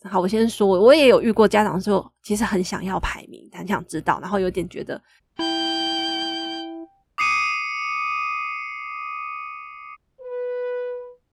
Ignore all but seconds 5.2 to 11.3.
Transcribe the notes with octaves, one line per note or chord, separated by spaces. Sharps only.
E4 G5 G6
D6 D#6 C7 C#7 D#7
B4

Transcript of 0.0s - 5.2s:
好，我先说，我也有遇过家长说，其实很想要排名，很想知道，然后有点觉得，